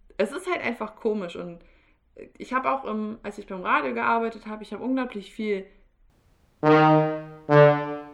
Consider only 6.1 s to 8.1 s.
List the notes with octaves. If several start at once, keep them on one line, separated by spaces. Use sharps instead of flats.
D#3
D3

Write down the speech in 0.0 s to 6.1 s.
es ist halt einfach komisch und ich habe auch, im, als ich beim Radio gearbeitet habe, ich habe unglaublich viel